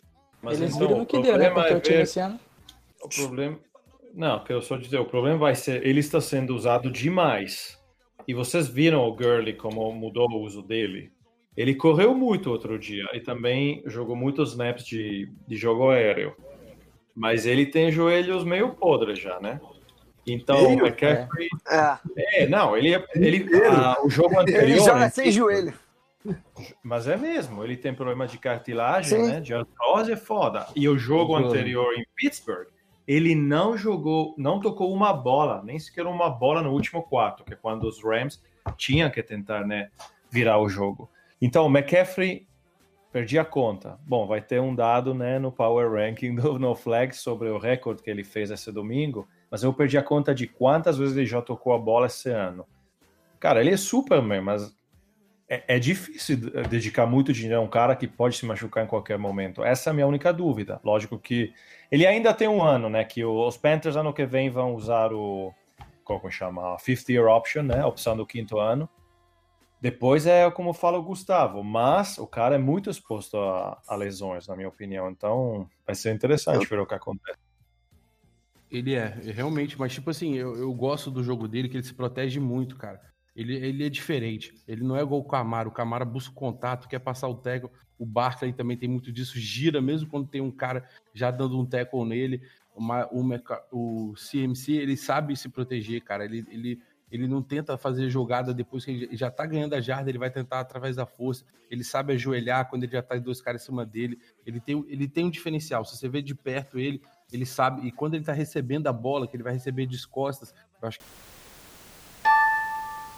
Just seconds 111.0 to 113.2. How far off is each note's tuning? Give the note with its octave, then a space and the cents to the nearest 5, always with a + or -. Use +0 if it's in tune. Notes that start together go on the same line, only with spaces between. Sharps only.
A5 +0 D6 +0